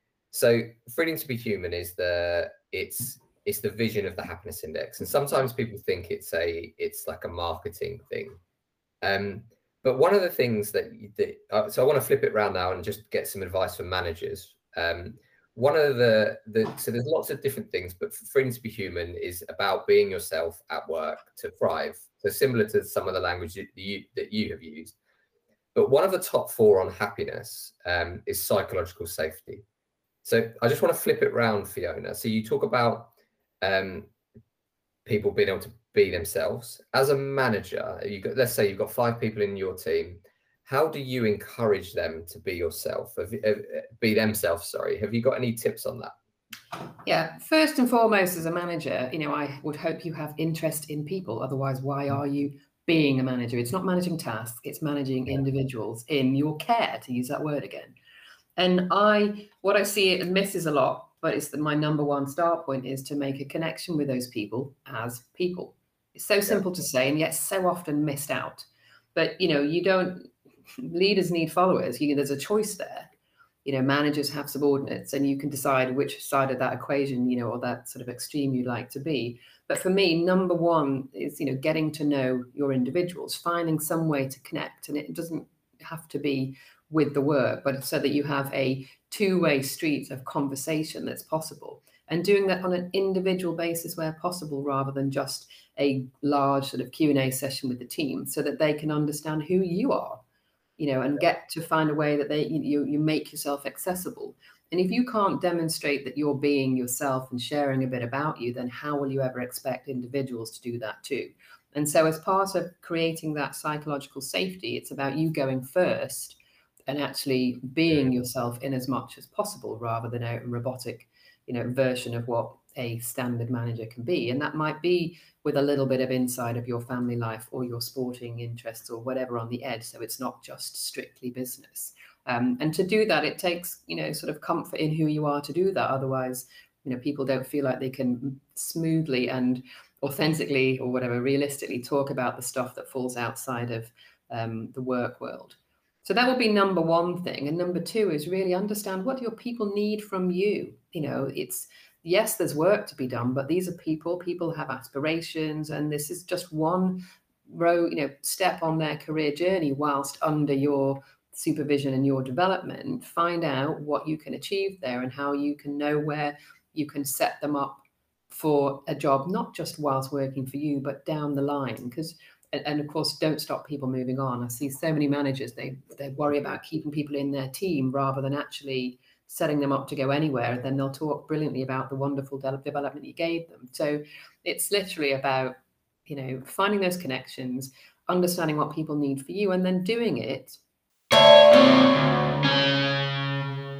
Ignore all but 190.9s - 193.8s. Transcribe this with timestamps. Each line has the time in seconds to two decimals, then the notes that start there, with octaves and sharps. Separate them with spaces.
191.12 D3 A3 C#5
191.53 A#2 C4 C#5
191.95 D2
192.44 C#3 C#4